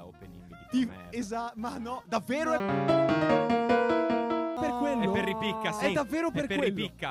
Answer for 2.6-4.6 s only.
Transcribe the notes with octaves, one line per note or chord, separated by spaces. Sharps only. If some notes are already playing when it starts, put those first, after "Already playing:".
Already playing: G3
C#3
E4 E5
D#3
D#5
A#3 C#5
A#3
A#3 B4
E4
A#3
E4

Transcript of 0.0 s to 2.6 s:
opening di Promare. Esatto, ma no, davvero No.